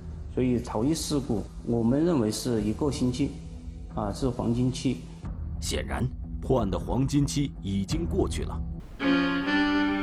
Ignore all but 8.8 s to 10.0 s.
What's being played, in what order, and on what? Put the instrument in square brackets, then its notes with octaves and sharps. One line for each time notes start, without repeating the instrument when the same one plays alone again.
[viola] F3 [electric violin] C#4
[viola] G3 [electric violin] D4